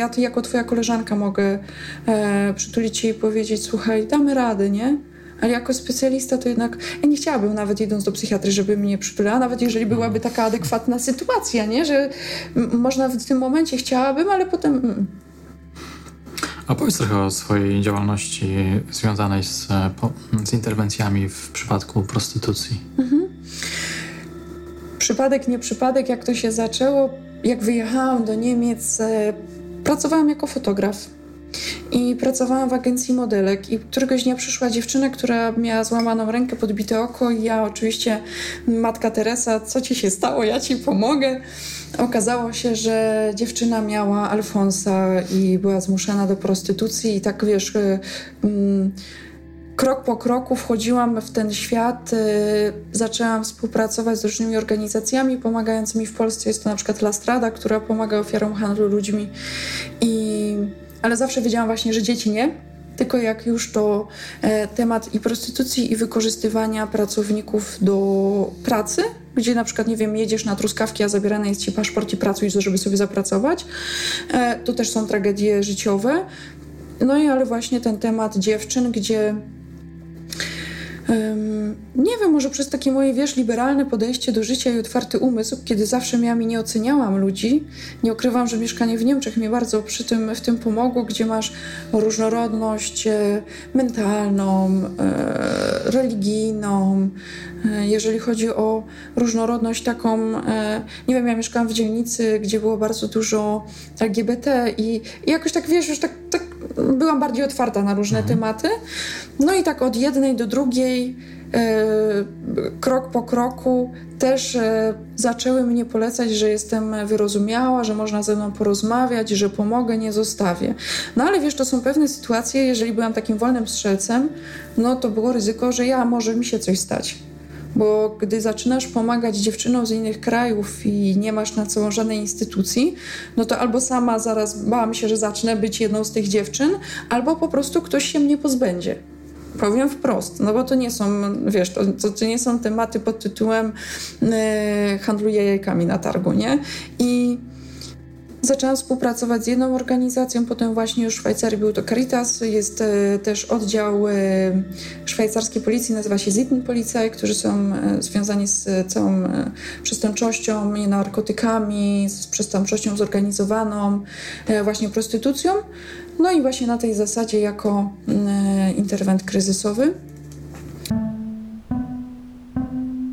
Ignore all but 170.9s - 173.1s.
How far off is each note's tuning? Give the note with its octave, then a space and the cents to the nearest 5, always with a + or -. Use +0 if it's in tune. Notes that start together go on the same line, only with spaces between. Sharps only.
A3 -5
B3 +15
C4 -35